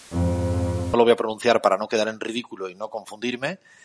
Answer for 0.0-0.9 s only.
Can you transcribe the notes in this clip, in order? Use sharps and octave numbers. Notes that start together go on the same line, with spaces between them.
F2 G#2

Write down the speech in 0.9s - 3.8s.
lo voy a pronunciar para no quedar en ridículo y no confundirme,